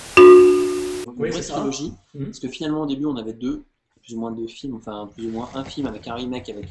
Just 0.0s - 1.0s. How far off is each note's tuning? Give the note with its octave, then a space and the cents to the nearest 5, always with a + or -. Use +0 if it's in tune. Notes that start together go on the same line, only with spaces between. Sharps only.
D4 +0 F#4 -30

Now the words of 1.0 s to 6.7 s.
une Oui, vraie trilogie. Mhm. Parce que finalement au début on avait deux, plus ou moins deux films, enfin plus ou moins un film avec un remake, avec